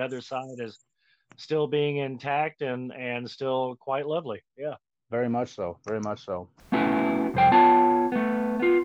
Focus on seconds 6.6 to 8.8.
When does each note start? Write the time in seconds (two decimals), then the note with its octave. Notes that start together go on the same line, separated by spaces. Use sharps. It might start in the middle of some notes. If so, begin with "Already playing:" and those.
6.72 A3 B3 C#4 E4 F#4
7.34 C2 F2 C5 G5
7.51 B3 F4 C#5 A5
8.12 A3 B3
8.60 B3 F4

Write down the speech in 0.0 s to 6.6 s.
the other side as still being intact and and still quite lovely. Yeah. Very much so. Very much so.